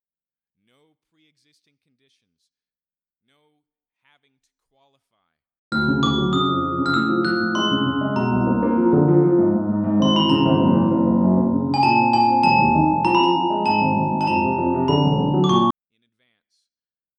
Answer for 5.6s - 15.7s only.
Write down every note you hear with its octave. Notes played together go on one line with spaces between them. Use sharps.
D2 F6
C#3
D2 D6
F#3
C#3 D#6
F2
F3
C#3
F6
A2 E6
F3
F3 F#6
A2
G#3 C6
C#3
C#3
G#3
B2 A#5
C2
A#3
A#3
F3
D3
F3
F3
G#2
G#2
G#2
G#2
G#1 C6
E3 B5
C#3 A#5
G#1
F#1
E3
F#1
F#1
F#2
F#1
C#3
C#3
G#5
A#2 A5
C4
A#2 G#5
C4
E1 A5
D#2
D#3
E1
F3 A#5
B5
F3 A#5
F3
G#3
G#2 A5
G#1
G#1
G#2
A5
F2 A#5
C3
F2
C3
D3 B5
E1
D3
F#3
D6
A#2 C#6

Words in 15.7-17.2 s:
in advance,